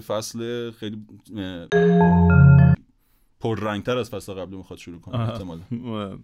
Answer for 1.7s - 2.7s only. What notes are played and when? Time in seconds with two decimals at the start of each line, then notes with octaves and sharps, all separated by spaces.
1.72 F3 G#4
2.01 F2
2.30 C#3
2.58 F3